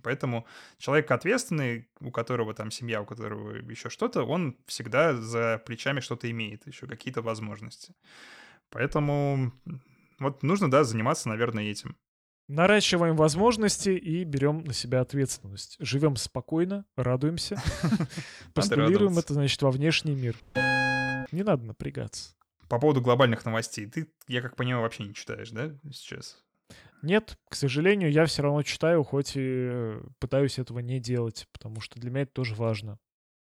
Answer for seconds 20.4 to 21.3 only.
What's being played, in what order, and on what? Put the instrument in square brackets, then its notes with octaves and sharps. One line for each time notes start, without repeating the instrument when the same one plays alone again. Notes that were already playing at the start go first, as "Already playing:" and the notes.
[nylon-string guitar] C3 [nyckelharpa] G#5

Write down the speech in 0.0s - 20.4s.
Поэтому человек ответственный, у которого там семья, у которого еще что-то, он всегда за плечами что-то имеет, еще какие-то возможности. Поэтому вот нужно, да, заниматься, наверное, этим. Наращиваем возможности и берем на себя ответственность. Живем спокойно, радуемся. Постулируем это, значит, во внешний мир.